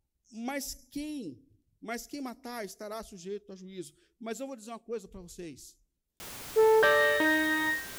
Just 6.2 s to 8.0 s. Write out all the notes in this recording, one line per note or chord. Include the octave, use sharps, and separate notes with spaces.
A4
A4 D5 G6 A#6
D#4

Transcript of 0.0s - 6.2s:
mas quem, mas quem matar estará sujeito a juízo. Mas eu vou dizer uma coisa para vocês.